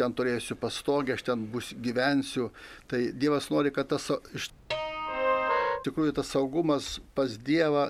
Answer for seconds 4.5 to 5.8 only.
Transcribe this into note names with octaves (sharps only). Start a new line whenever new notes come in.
D#4
C4 C5
A#4 B4 C#5